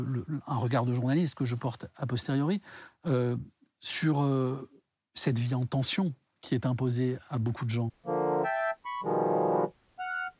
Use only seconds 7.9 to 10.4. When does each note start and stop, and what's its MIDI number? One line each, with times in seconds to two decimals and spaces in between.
8.06 8.43 50
8.06 8.43 53
8.06 8.43 58
8.44 8.71 76
8.44 8.71 79
8.44 8.71 81
8.85 9.01 83
8.85 9.01 85
9.03 9.64 47
9.03 9.64 51
9.03 9.64 53
9.03 9.64 55
9.03 9.64 56
9.99 10.27 78
9.99 10.27 89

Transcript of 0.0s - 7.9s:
un regard de journaliste que je porte a posteriori euh, sur euh, cette vie en tension qui est imposée à beaucoup de gens.